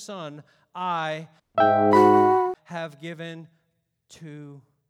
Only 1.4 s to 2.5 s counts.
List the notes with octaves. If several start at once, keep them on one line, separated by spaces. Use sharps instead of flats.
G#2 E5 G5
F#4 B5